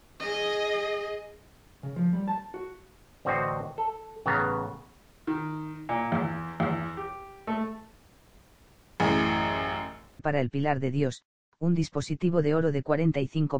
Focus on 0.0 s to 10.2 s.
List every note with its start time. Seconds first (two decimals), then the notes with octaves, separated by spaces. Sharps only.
0.20 G#4 D#5
1.83 C#3
1.96 F3
2.13 G3
2.28 A5
2.54 F#4
3.25 A1 D3 C4 F#4 C5 D#5
3.78 A4
4.26 A1 C#3 B3 C#5 A#5
5.27 D#3
5.89 A#2
6.12 E2
6.60 E2
6.97 G4
7.47 A3
9.00 A1 F#2 E3 G#4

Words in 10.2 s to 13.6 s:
para el pilar de Dios, un dispositivo de oro de 45